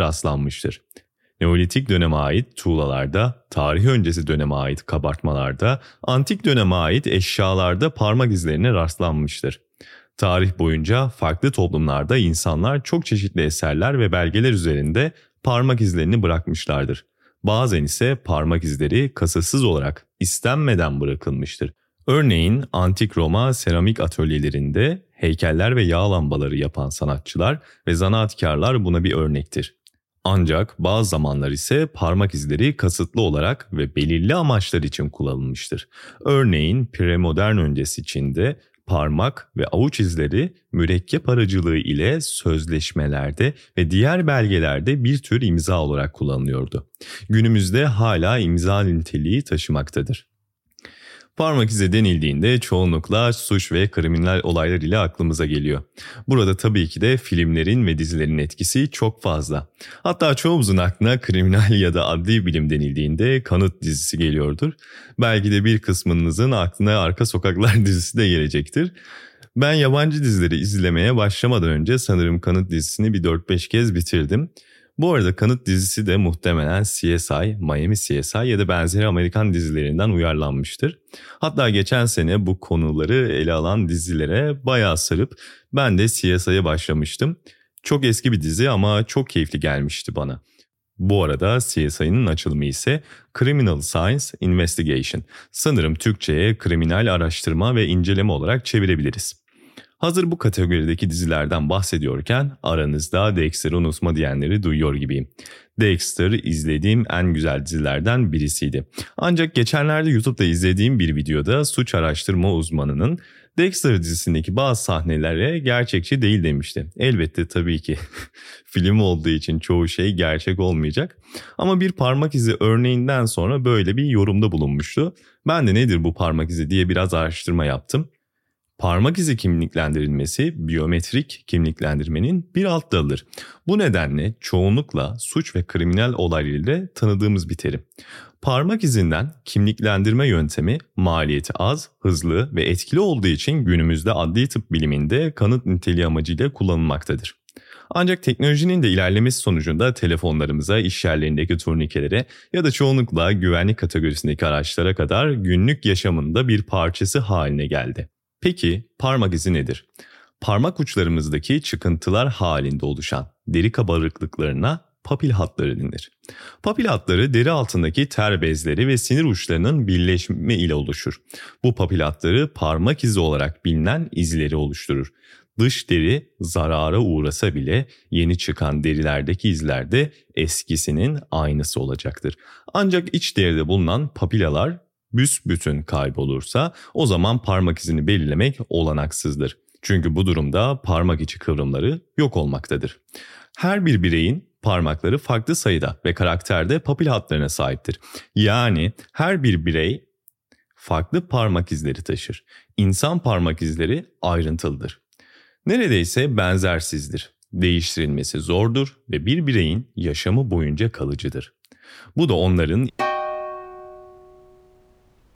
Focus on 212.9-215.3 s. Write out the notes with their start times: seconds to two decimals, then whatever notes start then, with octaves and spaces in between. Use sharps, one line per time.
212.99 F#4 D#5 G5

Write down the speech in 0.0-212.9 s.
rastlanmıştır. Neolitik döneme ait tuğlalarda, tarih öncesi döneme ait kabartmalarda, antik döneme ait eşyalarda parmak izlerine rastlanmıştır. Tarih boyunca farklı toplumlarda insanlar çok çeşitli eserler ve belgeler üzerinde parmak izlerini bırakmışlardır. Bazen ise parmak izleri kasasız olarak istenmeden bırakılmıştır. Örneğin antik Roma seramik atölyelerinde heykeller ve yağ lambaları yapan sanatçılar ve zanaatkarlar buna bir örnektir. Ancak bazı zamanlar ise parmak izleri kasıtlı olarak ve belirli amaçlar için kullanılmıştır. Örneğin premodern öncesi Çin'de parmak ve avuç izleri mürekkep aracılığı ile sözleşmelerde ve diğer belgelerde bir tür imza olarak kullanılıyordu. Günümüzde hala imza niteliği taşımaktadır. Parmak izi denildiğinde çoğunlukla suç ve kriminal olaylar ile aklımıza geliyor. Burada tabii ki de filmlerin ve dizilerin etkisi çok fazla. Hatta çoğumuzun aklına kriminal ya da adli bilim denildiğinde Kanıt dizisi geliyordur. Belki de bir kısmınızın aklına Arka Sokaklar dizisi de gelecektir. Ben yabancı dizileri izlemeye başlamadan önce sanırım Kanıt dizisini bir 4-5 kez bitirdim. Bu arada Kanıt dizisi de muhtemelen CSI, Miami CSI ya da benzeri Amerikan dizilerinden uyarlanmıştır. Hatta geçen sene bu konuları ele alan dizilere bayağı sarıp ben de CSI'ye başlamıştım. Çok eski bir dizi ama çok keyifli gelmişti bana. Bu arada CSI'nin açılımı ise Criminal Science Investigation. Sanırım Türkçe'ye kriminal araştırma ve inceleme olarak çevirebiliriz. Hazır bu kategorideki dizilerden bahsediyorken aranızda Dexter'ı unutma diyenleri duyuyor gibiyim. Dexter izlediğim en güzel dizilerden birisiydi. Ancak geçenlerde YouTube'da izlediğim bir videoda suç araştırma uzmanının Dexter dizisindeki bazı sahnelere gerçekçi değil demişti. Elbette tabii ki film olduğu için çoğu şey gerçek olmayacak. Ama bir parmak izi örneğinden sonra böyle bir yorumda bulunmuştu. Ben de nedir bu parmak izi diye biraz araştırma yaptım. Parmak izi kimliklendirilmesi biyometrik kimliklendirmenin bir alt dalıdır. Bu nedenle çoğunlukla suç ve kriminal olaylarıyla tanıdığımız bir terim. Parmak izinden kimliklendirme yöntemi maliyeti az, hızlı ve etkili olduğu için günümüzde adli tıp biliminde kanıt niteliği amacıyla kullanılmaktadır. Ancak teknolojinin de ilerlemesi sonucunda telefonlarımıza, iş yerlerindeki turnikelere ya da çoğunlukla güvenlik kategorisindeki araçlara kadar günlük yaşamında bir parçası haline geldi. Peki parmak izi nedir? Parmak uçlarımızdaki çıkıntılar halinde oluşan deri kabarıklıklarına papil hatları denir. Papil hatları deri altındaki ter bezleri ve sinir uçlarının birleşme ile oluşur. Bu papil hatları parmak izi olarak bilinen izleri oluşturur. Dış deri zarara uğrasa bile yeni çıkan derilerdeki izlerde eskisinin aynısı olacaktır. Ancak iç deride bulunan papilalar büsbütün kaybolursa o zaman parmak izini belirlemek olanaksızdır. Çünkü bu durumda parmak içi kıvrımları yok olmaktadır. Her bir bireyin parmakları farklı sayıda ve karakterde papil hatlarına sahiptir. Yani her bir birey farklı parmak izleri taşır. İnsan parmak izleri ayrıntılıdır. Neredeyse benzersizdir. Değiştirilmesi zordur ve bir bireyin yaşamı boyunca kalıcıdır. Bu da onların